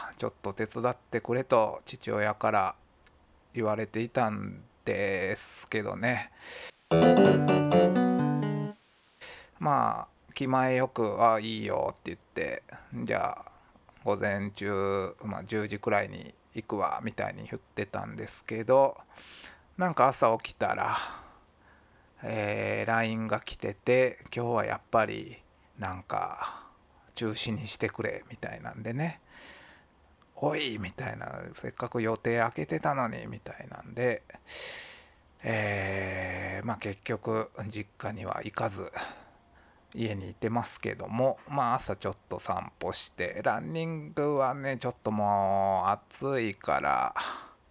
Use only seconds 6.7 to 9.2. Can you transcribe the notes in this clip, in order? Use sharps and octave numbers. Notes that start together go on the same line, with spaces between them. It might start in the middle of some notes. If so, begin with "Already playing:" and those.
E2
F2 B3
G2
F#2 D3
F#2 D4
F2 F#3
B3
D3
G#3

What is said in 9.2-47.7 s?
まあ気前よく「ああいいよ」って言ってじゃあ 午前中、まあ、10時くらいに行くわみたいに言ってたんですけど なんか朝起きたら えー LINE が来てて今日はやっぱり なんか中止にしてくれみたいなんでね。おいみたいな。せっかく予定開けてたのにみたいなんで。えーまあ結局実家には行かず家にいてますけども。まあ朝ちょっと散歩してランニングはねちょっともう暑いから